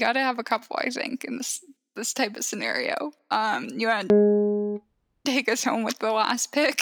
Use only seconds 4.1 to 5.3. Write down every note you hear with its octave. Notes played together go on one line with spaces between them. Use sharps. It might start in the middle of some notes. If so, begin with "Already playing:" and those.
Already playing: G#3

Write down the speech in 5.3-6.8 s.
to take us home with the last pick?